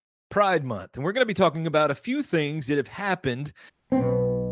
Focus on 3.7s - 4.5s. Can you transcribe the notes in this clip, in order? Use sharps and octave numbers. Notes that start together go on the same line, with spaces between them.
C4
B1 B2 B3